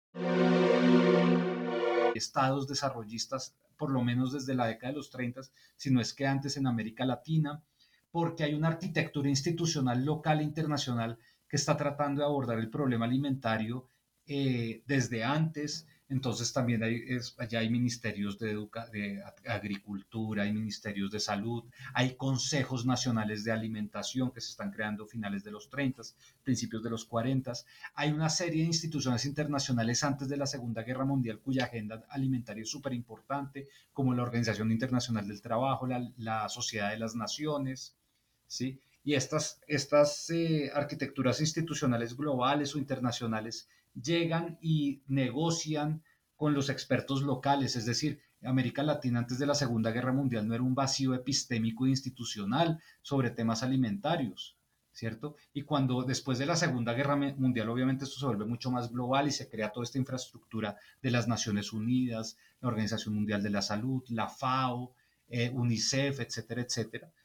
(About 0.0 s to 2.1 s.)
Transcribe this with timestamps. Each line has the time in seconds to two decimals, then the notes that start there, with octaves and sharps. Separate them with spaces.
0.13 F3 B3 F#4 A#4 C5 D5
1.59 F4 A#4 B4 D5 F#5 C#6